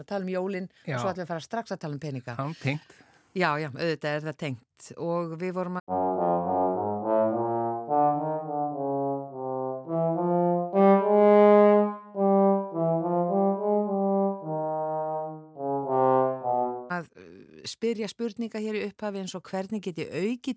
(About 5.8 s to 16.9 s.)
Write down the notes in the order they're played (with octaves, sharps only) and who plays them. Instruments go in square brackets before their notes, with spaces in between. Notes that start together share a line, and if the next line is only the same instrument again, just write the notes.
[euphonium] F#2
F2
F#2
G#2
A2
A#2
D3
D#3
D3
C#3
C3
E3
F3
G3
G#3
G3
E3
F3
G3
G#3
G3
D#3
C#3
C3
B2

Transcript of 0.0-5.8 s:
að tala um jólinn Já. og svo ætlum við að fara strax að tala um peninga. Hann tengt. Já, já, auðvitað er það tengt og við vorum